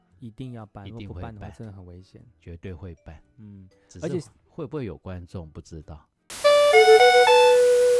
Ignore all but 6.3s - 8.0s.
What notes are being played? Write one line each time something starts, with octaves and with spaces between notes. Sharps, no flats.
D5
A4 F#5
A4
B4 F#5
B4
B4 A5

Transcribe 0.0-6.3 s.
一定要办，一定会办，办真的很危险，绝对会办。嗯，而且会不会有观众不知道？